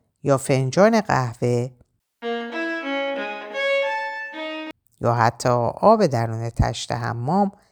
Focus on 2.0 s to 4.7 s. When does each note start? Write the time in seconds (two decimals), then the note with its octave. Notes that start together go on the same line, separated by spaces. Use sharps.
2.22 A#3
2.52 E4
2.84 C#4
3.16 G#3
3.53 C#5
3.84 A5
4.33 D#4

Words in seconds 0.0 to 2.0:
یا فنجان قهوه